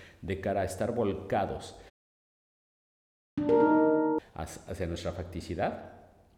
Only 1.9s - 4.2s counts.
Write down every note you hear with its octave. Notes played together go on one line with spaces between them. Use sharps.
D4
A#4
D#4